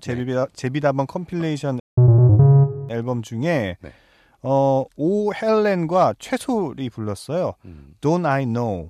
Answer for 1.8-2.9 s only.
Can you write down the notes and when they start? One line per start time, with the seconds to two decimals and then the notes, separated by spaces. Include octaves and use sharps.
1.97 B2
2.08 A#2
2.18 B2
2.29 G#2
2.39 C#3